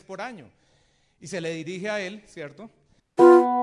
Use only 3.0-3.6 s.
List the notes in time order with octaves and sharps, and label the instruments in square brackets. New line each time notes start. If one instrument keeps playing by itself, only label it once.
[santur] B3 [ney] F4